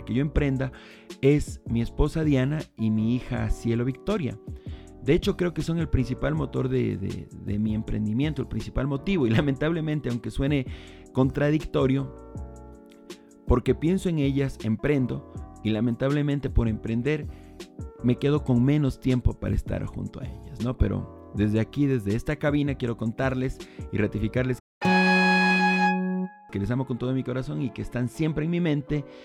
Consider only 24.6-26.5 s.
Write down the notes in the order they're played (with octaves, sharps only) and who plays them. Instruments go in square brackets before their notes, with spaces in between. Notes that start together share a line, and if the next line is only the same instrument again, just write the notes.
[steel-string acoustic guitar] F#3 [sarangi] G#5